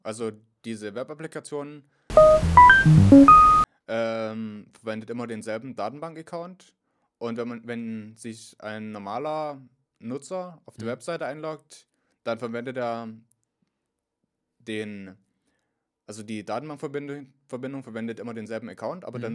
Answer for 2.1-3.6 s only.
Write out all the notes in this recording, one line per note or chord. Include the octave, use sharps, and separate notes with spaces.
D#5
E2
B5
G6
D#3
G2
C#4
D#6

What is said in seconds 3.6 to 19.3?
ähm, verwendet immer denselben Datenbank-Account. Und wenn man, wenn sich ein normaler Nutzer auf die Mhm. Webseite einloggt, dann verwendet er den, also die Datenbankverbindung Verbindung verwendet immer denselben Account, aber der Mhm.